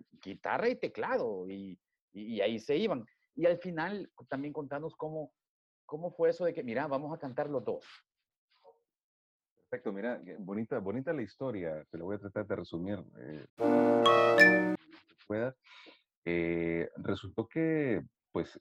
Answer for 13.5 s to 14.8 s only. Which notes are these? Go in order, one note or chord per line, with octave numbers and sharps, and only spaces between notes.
A#2 B3 D4
D#5 E5 C#6
F#3 D#4 D5 A6 D7